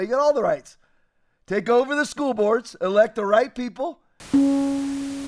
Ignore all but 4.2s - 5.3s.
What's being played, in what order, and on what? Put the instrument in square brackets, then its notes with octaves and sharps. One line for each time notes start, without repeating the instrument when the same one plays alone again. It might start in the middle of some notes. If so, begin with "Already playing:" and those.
[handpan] C#4